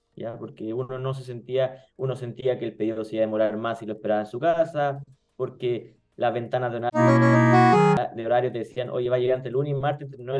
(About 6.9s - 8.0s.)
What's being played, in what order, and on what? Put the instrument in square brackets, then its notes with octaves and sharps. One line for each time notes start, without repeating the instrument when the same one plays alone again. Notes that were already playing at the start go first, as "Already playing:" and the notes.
[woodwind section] B2 A#3 E4 [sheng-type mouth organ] D#4
[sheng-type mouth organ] C#4
C#4
D#4
F#4
[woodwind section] D#3 F#3 [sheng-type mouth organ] G#4